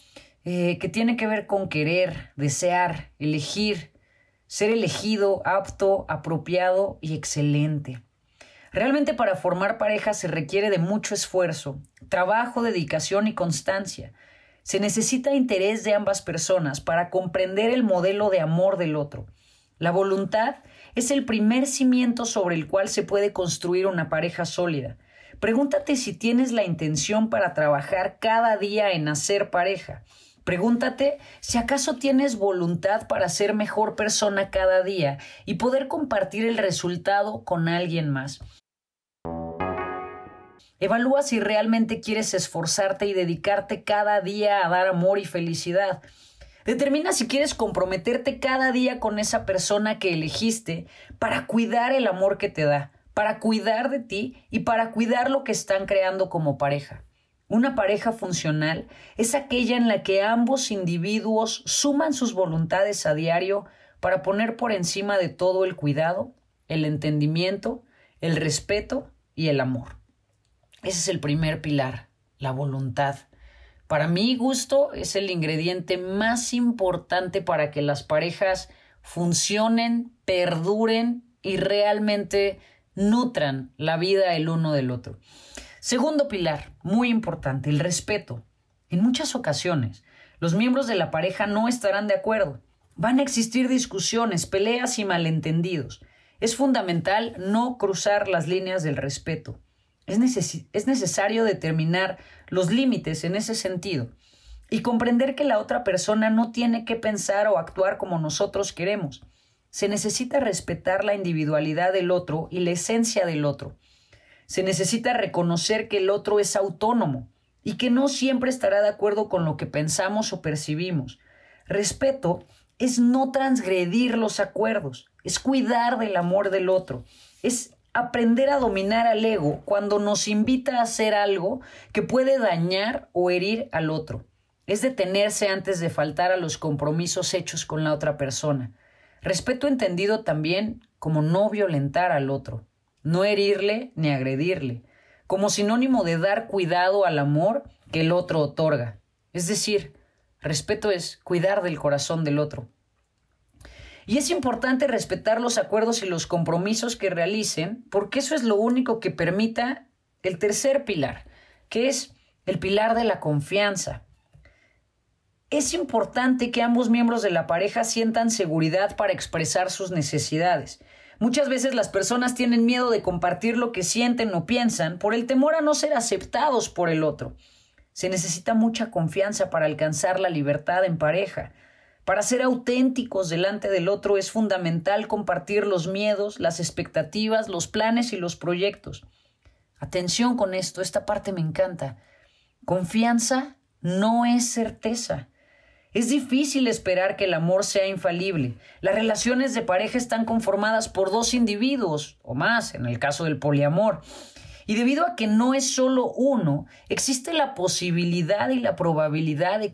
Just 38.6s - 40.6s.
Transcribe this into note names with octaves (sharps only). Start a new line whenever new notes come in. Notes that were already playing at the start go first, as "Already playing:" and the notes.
E2
F#2 G#4
F#4 G#4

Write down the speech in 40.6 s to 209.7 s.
Evalúa si realmente quieres esforzarte y dedicarte cada día a dar amor y felicidad. Determina si quieres comprometerte cada día con esa persona que elegiste para cuidar el amor que te da, para cuidar de ti y para cuidar lo que están creando como pareja. Una pareja funcional es aquella en la que ambos individuos suman sus voluntades a diario para poner por encima de todo el cuidado, el entendimiento, el respeto y el amor. Ese es el primer pilar, la voluntad. Para mi gusto es el ingrediente más importante para que las parejas funcionen, perduren y realmente nutran la vida el uno del otro. Segundo pilar, muy importante, el respeto. En muchas ocasiones, los miembros de la pareja no estarán de acuerdo. Van a existir discusiones, peleas y malentendidos. Es fundamental no cruzar las líneas del respeto. Es, necesario determinar los límites en ese sentido y comprender que la otra persona no tiene que pensar o actuar como nosotros queremos. Se necesita respetar la individualidad del otro y la esencia del otro. Se necesita reconocer que el otro es autónomo y que no siempre estará de acuerdo con lo que pensamos o percibimos. Respeto es no transgredir los acuerdos, es cuidar del amor del otro, es aprender a dominar al ego cuando nos invita a hacer algo que puede dañar o herir al otro. Es detenerse antes de faltar a los compromisos hechos con la otra persona. Respeto entendido también como no violentar al otro, no herirle ni agredirle, como sinónimo de dar cuidado al amor que el otro otorga. Es decir, respeto es cuidar del corazón del otro. Y es importante respetar los acuerdos y los compromisos que realicen, porque eso es lo único que permita el tercer pilar, que es el pilar de la confianza. Es importante que ambos miembros de la pareja sientan seguridad para expresar sus necesidades. Muchas veces las personas tienen miedo de compartir lo que sienten o piensan por el temor a no ser aceptados por el otro. Se necesita mucha confianza para alcanzar la libertad en pareja. Para ser auténticos delante del otro es fundamental compartir los miedos, las expectativas, los planes y los proyectos. Atención con esto, esta parte me encanta. Confianza no es certeza. Es difícil esperar que el amor sea infalible. Las relaciones de pareja están conformadas por dos individuos o más, en el caso del poliamor. Y debido a que no es solo uno, existe la posibilidad y la probabilidad de